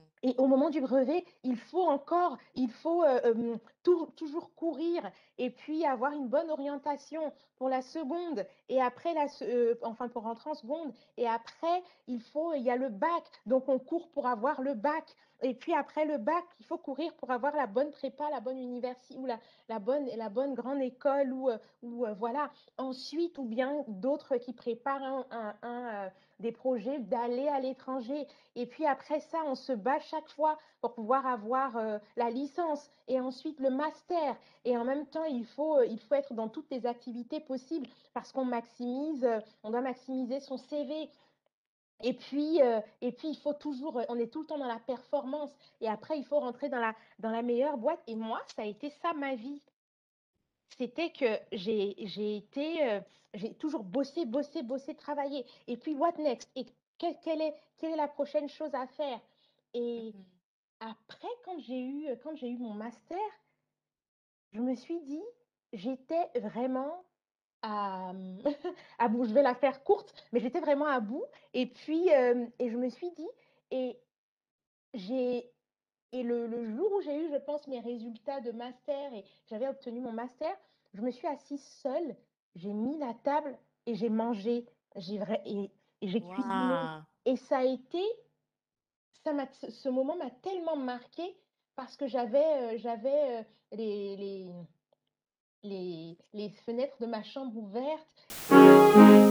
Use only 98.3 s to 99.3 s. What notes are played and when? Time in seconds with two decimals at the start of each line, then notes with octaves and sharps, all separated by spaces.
98.50 D#3 F#3 C#4 G#4
98.94 G#3 C4 D#4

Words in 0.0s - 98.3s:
Et au moment du brevet, il faut encore, il faut euh, toujours courir et puis avoir une bonne orientation pour la seconde et après la, enfin pour rentrer en seconde et après il faut, il y a le bac, donc on court pour avoir le bac. Et puis après le bac, il faut courir pour avoir la bonne prépa, la bonne université ou la, la, bonne, la bonne grande école ou, euh, euh, voilà. Ensuite, ou bien d'autres qui préparent un, euh, des projets d'aller à l'étranger. Et puis après ça, on se bat chaque fois pour pouvoir avoir la licence et ensuite le master. Et en même temps, il faut, il faut être dans toutes les activités possibles parce qu'on maximise, on doit maximiser son CV. Et puis, euh, et puis, il faut toujours, euh, on est tout le temps dans la performance. Et après, il faut rentrer dans la, dans la meilleure boîte. Et moi, ça a été ça ma vie. C'était que j'ai été, euh, j'ai toujours bossé, bossé, bossé, travaillé. Et puis, what next? Et quelle, est, quelle est la prochaine chose à faire? Et mmh après, quand j'ai eu, quand j'ai eu mon master, je me suis dit, j'étais vraiment à, à bout. Je vais la faire courte, mais j'étais vraiment à bout. Et puis, euh, et je me suis dit, et j'ai et le, le, jour où j'ai eu, je pense, mes résultats de master et j'avais obtenu mon master, je me suis assise seule, j'ai mis la table et j'ai mangé. J'ai et, et j'ai cuisiné. Et ça a été, ça m'a, ce moment m'a tellement marqué parce que j'avais, euh, j'avais euh, les, les les, les, fenêtres de ma chambre ouvertes.